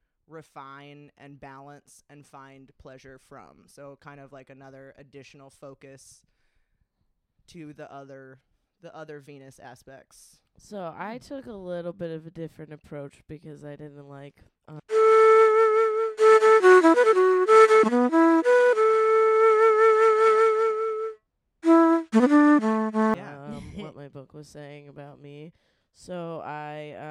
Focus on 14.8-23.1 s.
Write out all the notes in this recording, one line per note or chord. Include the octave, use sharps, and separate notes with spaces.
A4
A4
A4
F#4
E4
B4
A4
F#4
A4
A4
A3
B3
E4
B4
A4
E4
A3
B3
D4
A3
A3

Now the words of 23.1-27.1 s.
Yeah. what my book was saying about me. So I